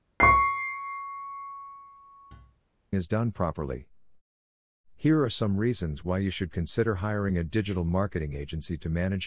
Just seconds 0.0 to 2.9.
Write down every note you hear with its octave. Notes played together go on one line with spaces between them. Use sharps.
C#6 C7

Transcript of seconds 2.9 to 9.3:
is done properly. Here are some reasons why you should consider hiring a digital marketing agency to manage